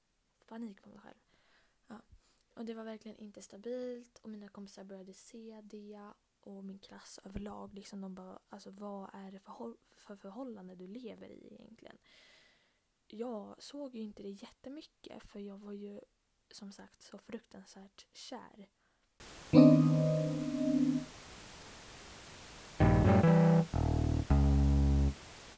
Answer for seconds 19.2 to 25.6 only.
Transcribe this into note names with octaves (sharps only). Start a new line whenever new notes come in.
D#3 B3 C4 D4 D#5
A#1 G2 D#3
F#2 A2 F#3 G3
E3 G3
D#1
C#2